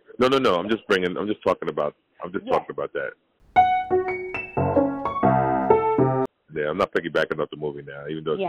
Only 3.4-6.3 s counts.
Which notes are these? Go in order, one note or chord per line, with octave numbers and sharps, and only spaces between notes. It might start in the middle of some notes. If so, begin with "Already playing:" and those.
F#5
F#4
C#7
E7
F#1
C#4
C#6
C2
A4
C3